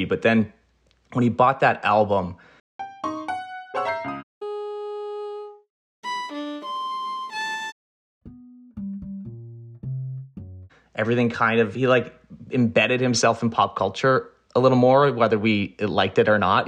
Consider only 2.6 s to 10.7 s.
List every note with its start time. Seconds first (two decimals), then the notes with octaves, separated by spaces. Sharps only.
2.79 G5
3.04 D#4 C6 C#6
3.28 F#5
3.74 G#4 C5 C#5 F#5 E6
3.85 E5 A#5 G6 C7
4.04 C#2 D#6
4.42 G#4
6.04 B5
6.33 D4
6.65 C6
7.33 A5
8.26 B3
8.77 G3
9.02 G3
9.25 A#2
9.83 C3
10.37 F#2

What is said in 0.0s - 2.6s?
But then when he bought that album,